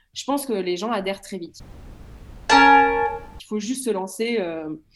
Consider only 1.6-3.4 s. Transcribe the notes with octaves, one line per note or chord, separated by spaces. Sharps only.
C#4 A#4 A5